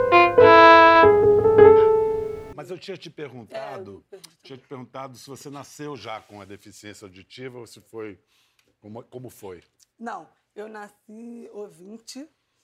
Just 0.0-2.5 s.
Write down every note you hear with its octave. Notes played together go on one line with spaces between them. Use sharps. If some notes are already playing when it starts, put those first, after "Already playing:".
Already playing: B4 C5
F4
B4
E4 A4
G#4
G#4
G#4
A4
G#4
A4